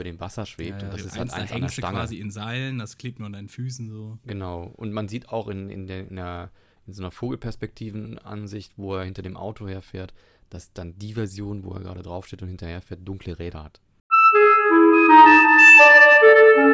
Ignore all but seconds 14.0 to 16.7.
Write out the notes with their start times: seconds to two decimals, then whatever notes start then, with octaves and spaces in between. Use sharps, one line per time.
14.12 E6
14.34 G#4
14.70 E4
14.93 D#6
15.08 D#4
15.26 A5
15.58 A5
15.80 D5
16.00 D5
16.22 A4
16.34 A4
16.57 C#4